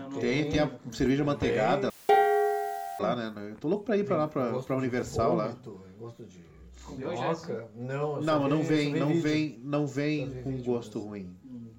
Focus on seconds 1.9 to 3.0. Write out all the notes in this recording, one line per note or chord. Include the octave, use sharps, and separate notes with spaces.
G#4 F5 G5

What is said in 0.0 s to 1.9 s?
Eu não- Tem, tem a cerveja manteigada Tem.